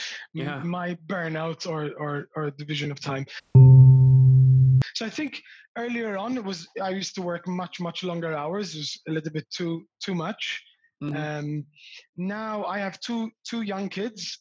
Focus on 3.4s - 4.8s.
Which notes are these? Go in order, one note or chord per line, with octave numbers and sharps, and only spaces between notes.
C3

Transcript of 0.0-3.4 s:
yeah. my burnout or, or or division of time.